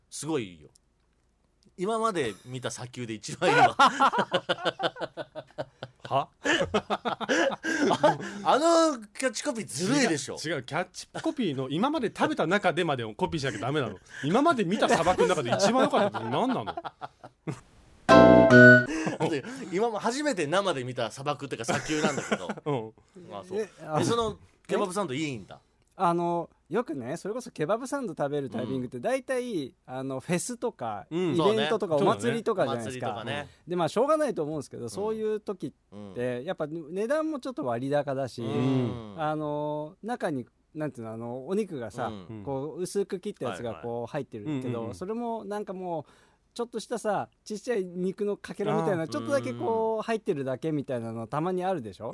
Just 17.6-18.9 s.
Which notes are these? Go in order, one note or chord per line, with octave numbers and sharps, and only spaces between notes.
B1 D4 C5 E5 G5
B2 D#5 F#6